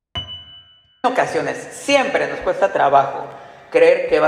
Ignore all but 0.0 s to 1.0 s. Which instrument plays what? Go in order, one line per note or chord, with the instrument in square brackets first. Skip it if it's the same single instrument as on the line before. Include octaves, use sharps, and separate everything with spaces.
[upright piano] F#7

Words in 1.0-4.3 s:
ocasiones, siempre nos cuesta trabajo creer que va